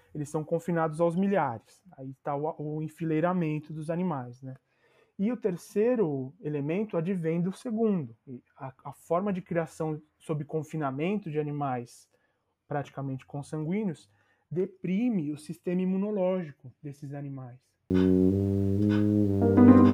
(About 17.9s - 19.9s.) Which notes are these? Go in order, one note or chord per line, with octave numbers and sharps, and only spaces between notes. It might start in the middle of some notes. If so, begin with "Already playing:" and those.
Already playing: F#2
G2
G#2
G2
A#3
B3
C4
B3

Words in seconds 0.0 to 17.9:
eles são confinados aos milhares. Aí está o, o, enfileiramento dos animais, né? E o terceiro elemento advém do segundo. A, a forma de criação sob confinamento de animais praticamente consanguíneos deprime o sistema imunológico desses animais.